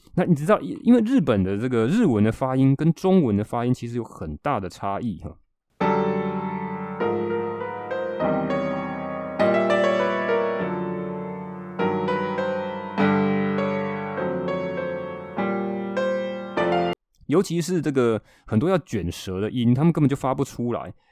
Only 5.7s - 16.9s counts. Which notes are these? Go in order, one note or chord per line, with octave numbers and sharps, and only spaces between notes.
F#2 D3 G3 A4
G#2 F3 A3 A#4
A#4
B4
C5
E2 C3 D#3 G3 D#5
C#5
A#2 G3 D#5
E5
D5
C#5
B4
A#4
F#2 D3 F3 A4
G2 D#3 F#3 A#4
B4
C5
G2 D3 G3
C#5
F2 D3 F#3 A3 C5
C#5
C5
A#2 G3
C5
F2 C3 F3 A3 D5
F5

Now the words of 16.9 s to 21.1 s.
尤其是这个很多要卷舌的音，他们根本就发不出来。